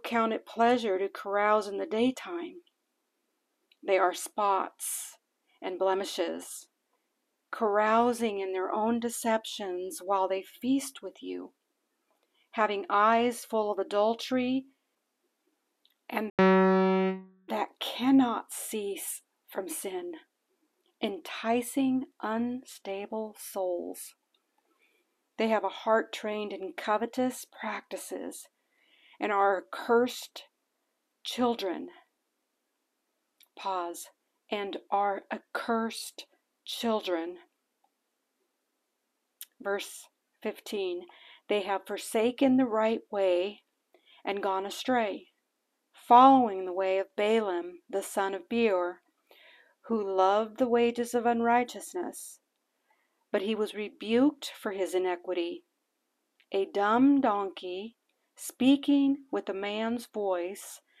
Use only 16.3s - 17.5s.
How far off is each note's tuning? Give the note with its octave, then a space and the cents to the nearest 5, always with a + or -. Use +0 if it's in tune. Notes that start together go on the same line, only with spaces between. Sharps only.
F#3 +35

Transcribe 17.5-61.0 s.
that cannot cease from sin, enticing unstable souls. They have a heart trained in covetous practices and are accursed children. Pause. And are accursed children. Verse 15 They have forsaken the right way and gone astray, following the way of Balaam the son of Beor, who loved the wages of unrighteousness, but he was rebuked for his iniquity. A dumb donkey, speaking with a man's voice,